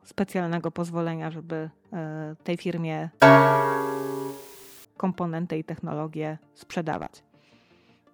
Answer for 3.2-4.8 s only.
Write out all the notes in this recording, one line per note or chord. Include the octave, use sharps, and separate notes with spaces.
C#3 G4 A#4 C#5 E5 A5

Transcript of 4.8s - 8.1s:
komponenty i technologie sprzedawać.